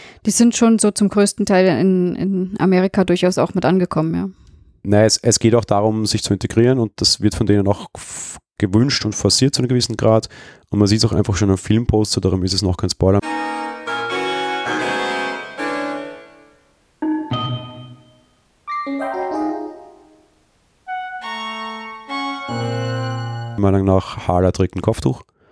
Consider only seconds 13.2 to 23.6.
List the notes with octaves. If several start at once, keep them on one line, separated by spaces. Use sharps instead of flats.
A#3 B3 C#4 D#4
A#2 A#3 C#4 E4 A#4
E3 C#4 F#4
D#2 G#2 B2
C#3 F#3 G#3 A3 B3 C5
D3 E3 A3 C#4 D4
D#4
B2 D#5
D6 A#6 C7
C#4
C#5 D#5 E5 G5 B5 C6
F#4 A#5
D#4 F4 G4 G#4 D#5
F#5
A3 A#5 C#6
C#4 F#5 C#6
A#2 C4 A#4 F#6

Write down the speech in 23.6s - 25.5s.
meiner Meinung nach. Harler trägt ein Kopftuch,